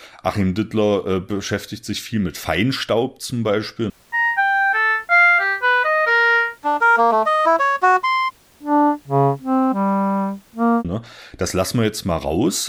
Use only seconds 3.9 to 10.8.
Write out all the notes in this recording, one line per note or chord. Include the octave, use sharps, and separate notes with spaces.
A#5
G5
A4
F5
G4
B4
D#5
A#4
D4
A#4
A#3
A3
D#5
E4
C#5
F#4
C6
D4
C#3
C4
G3
A#3